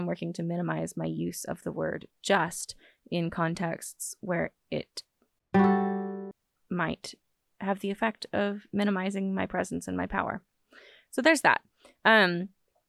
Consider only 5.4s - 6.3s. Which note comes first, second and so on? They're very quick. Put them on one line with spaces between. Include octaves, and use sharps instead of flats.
G3 F#4 A4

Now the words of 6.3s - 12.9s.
might have the effect of minimizing my presence and my power. So there's that. Um,